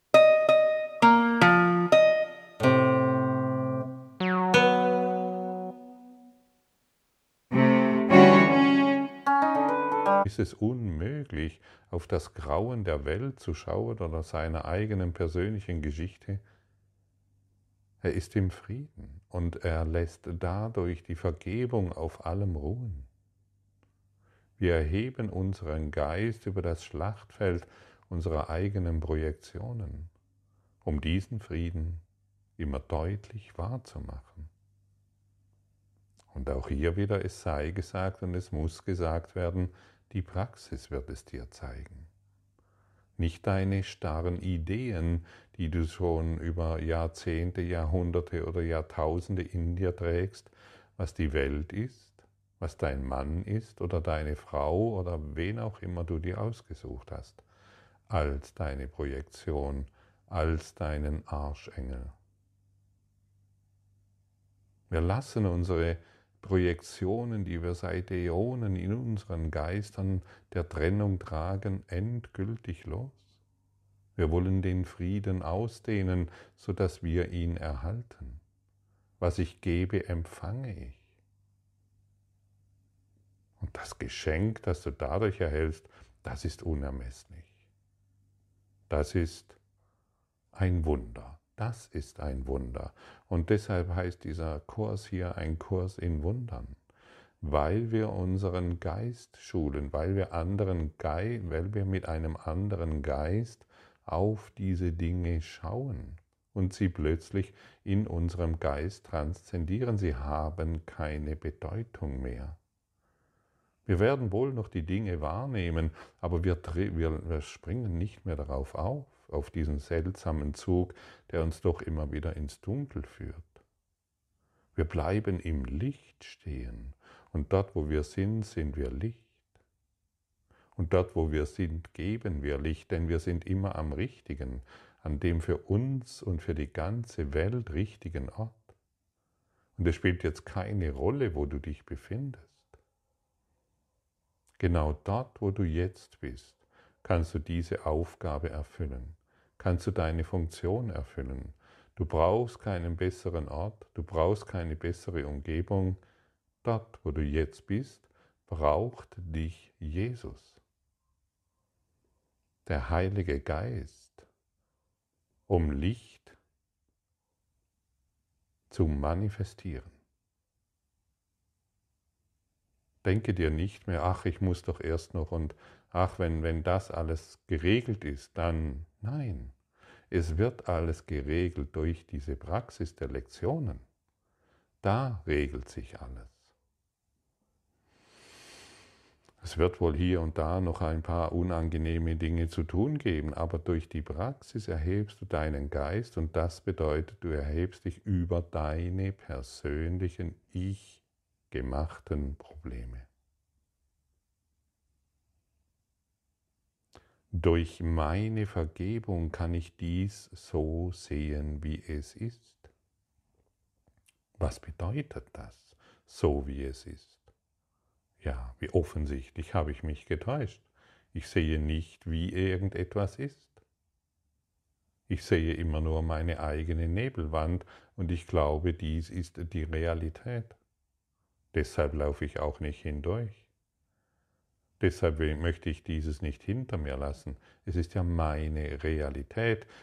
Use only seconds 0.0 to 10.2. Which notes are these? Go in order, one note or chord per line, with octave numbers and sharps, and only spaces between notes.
D#5
D#5
A#3
F3
D#5
A2 C3
F#3
B3
C3 A3
D3 E3 G3 C#4 F#4 C#5
C#4
C#4
D#4
D3
B4
A4
G3